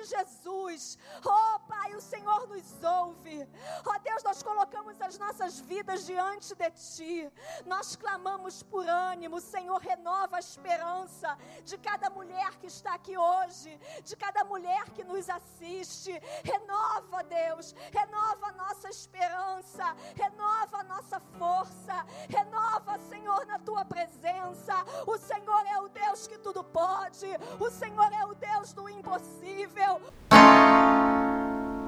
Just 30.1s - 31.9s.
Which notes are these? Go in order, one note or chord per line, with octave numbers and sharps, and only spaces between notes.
A3 C#4 D#4 F4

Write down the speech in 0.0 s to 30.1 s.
Jesus, oh Pai, o Senhor nos ouve. Ó Deus, nós colocamos colocamos as nossas vidas diante de Ti. Nós clamamos por ânimo, Senhor, renova a esperança de cada mulher que está aqui hoje, de cada mulher que nos assiste. Renova, Deus, renova a nossa esperança, renova a nossa força, renova, Senhor, na Tua presença. O Senhor é o Deus que tudo pode, o Senhor é o Deus do impossível,